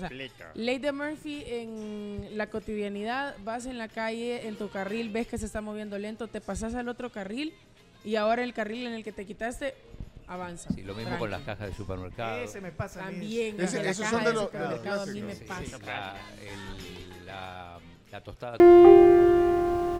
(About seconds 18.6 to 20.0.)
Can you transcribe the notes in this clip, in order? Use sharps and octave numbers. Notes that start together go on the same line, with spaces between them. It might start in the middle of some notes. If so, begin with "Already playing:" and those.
Already playing: F4
G4